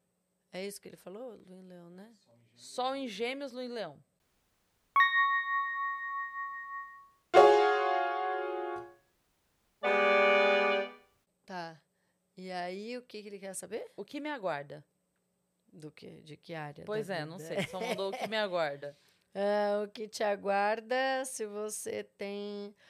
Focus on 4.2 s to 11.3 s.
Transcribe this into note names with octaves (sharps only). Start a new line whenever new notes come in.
C#6 A#6
F4 F#4 G#4 C#5
G3 G#3 B3 D5